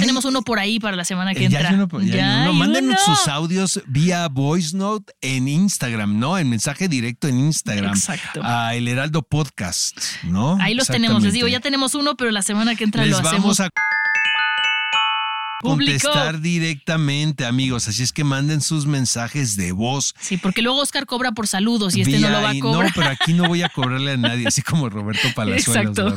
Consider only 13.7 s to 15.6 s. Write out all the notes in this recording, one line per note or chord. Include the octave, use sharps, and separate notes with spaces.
A5 D#6 F#6 G#6 C7
A6
A6
C#7 E7
D#7 F#7
A5 D#6 F#6
F#7
C#7 E7
A5 C#6 E6 D#7 F#7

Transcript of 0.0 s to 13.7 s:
tenemos uno por ahí para la semana que Eh, ya entra. hay uno, ya Ya uno. Mándenos uno. sus audios vía voice note en Instagram, ¿no? En mensaje directo en Instagram. Exacto. A El Heraldo Podcast, ¿no? Ahí los tenemos. Les digo, ya tenemos uno, pero la semana que entra Les lo hacemos vamos a